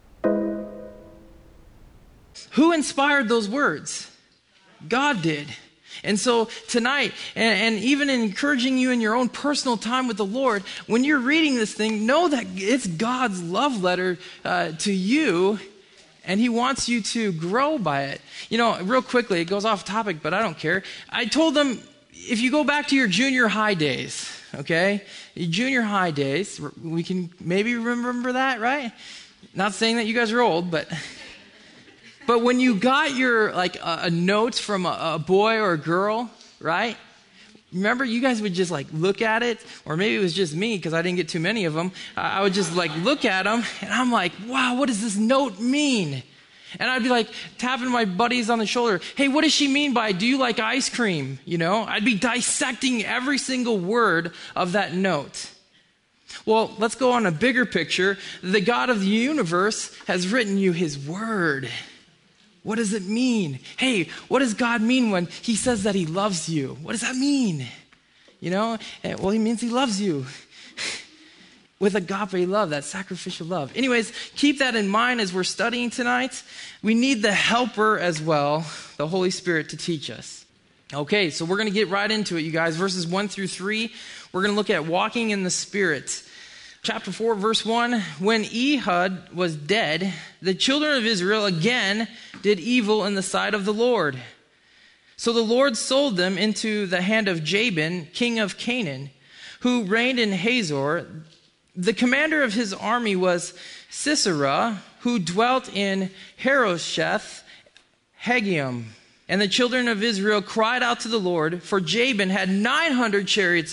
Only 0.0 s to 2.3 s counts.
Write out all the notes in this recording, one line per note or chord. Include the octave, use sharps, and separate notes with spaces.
G#3 E4 B4 C5 D#5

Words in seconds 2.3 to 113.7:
who inspired those words? God did. And so tonight, and, and, even encouraging you in your own personal time with the Lord, when you're reading this thing, know that it's God's love letter uh, to you, and He wants you to grow by it. You know, real quickly, it goes off topic, but I don't care. I told them if you go back to your junior high days, okay, your junior high days, we can maybe remember that, right? Not saying that you guys are old, but. But when you got your, like, a, a note from a, a boy or a girl, right? Remember, you guys would just like look at it, or maybe it was just me because I didn't get too many of them. I would just like look at them, and I'm like, wow, what does this note mean? And I'd be like tapping my buddies on the shoulder. Hey, what does she mean by, do you like ice cream? You know, I'd be dissecting every single word of that note. Well, let's go on a bigger picture. The God of the universe has written you his word. What does it mean? Hey, what does God mean when He says that He loves you? What does that mean? You know, eh, well, He means He loves you with agape love, that sacrificial love. Anyways, keep that in mind as we're studying tonight. We need the helper as well, the Holy Spirit, to teach us. Okay, so we're going to get right into it, you guys. Verses 1 through 3, we're going to look at walking in the Spirit chapter 4, verse 1 When Ehud was dead, the children of Israel again did evil in the sight of the Lord. So the Lord sold them into the hand of Jabin, king of Canaan, who reigned in Hazor. The commander of his army was Sisera, who dwelt in Harosheth Hagoyim. And the children of Israel cried out to the Lord, for Jabin had 900 chariots